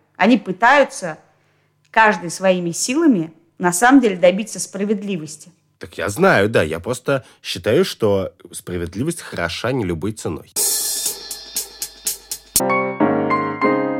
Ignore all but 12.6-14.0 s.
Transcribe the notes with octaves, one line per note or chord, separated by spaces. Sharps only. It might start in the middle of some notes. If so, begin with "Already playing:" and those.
Already playing: C3 G3 C4 F4
C#6 C#7
G#2 D#3 A#3 C#4
C6 C7
C#3 G#3 C4 D#4 C6 C7